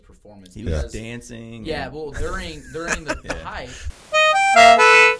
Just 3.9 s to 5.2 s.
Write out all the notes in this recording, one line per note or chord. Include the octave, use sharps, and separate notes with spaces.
D#5
G5
A#3 E5 F5
A4 B4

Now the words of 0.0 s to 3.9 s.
performance. He because, was dancing. Yeah, well, during during the, yeah. hype,